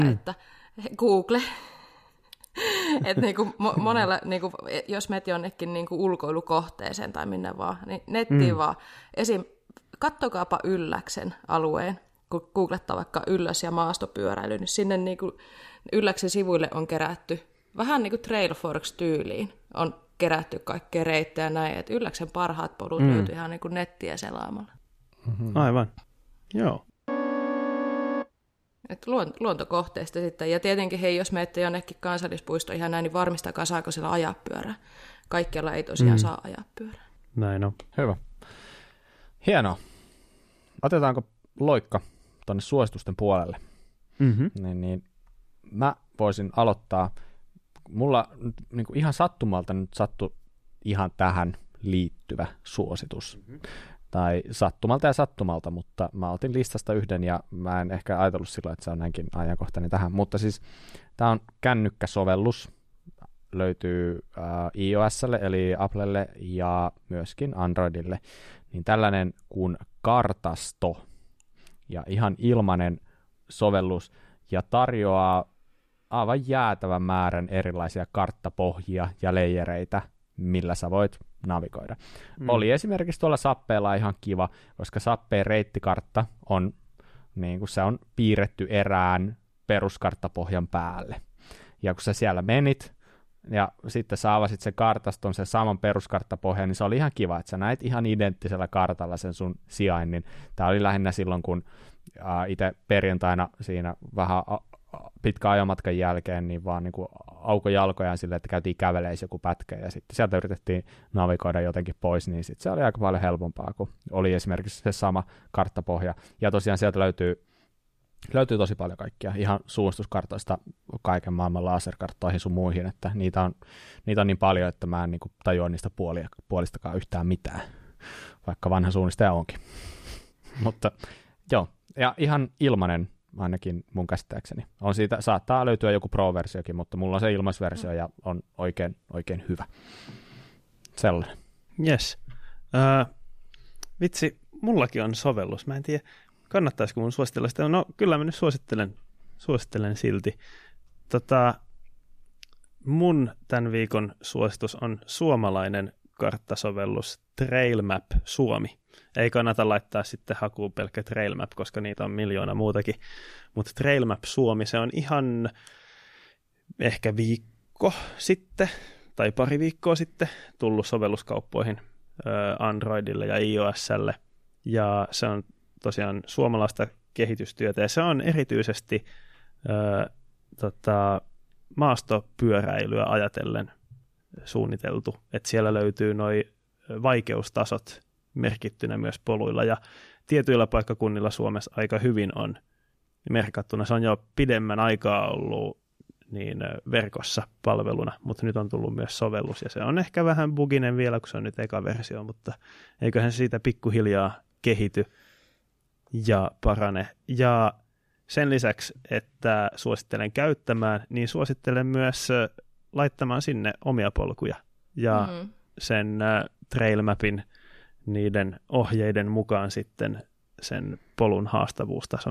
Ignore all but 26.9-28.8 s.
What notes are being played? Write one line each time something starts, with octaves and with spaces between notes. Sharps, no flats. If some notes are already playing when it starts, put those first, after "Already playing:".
B3 C#4 D4 C#5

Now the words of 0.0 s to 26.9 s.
mm. että Google, että niinku monella, niinku, jos menet jonnekin niinku ulkoilukohteeseen tai minne vaan, niin nettiin mm. vaan. Esim. kattokaapa Ylläksen alueen, kun googlettaa vaikka Ylläs- ja maastopyöräily, niin sinne niinku Ylläksen sivuille on kerätty vähän niin kuin Trailforks-tyyliin on kerätty kaikkea reittejä näin, että Ylläksen parhaat polut mm. löytyy ihan niin kuin nettiä selaamalla. Mm-hmm. Aivan. Joo.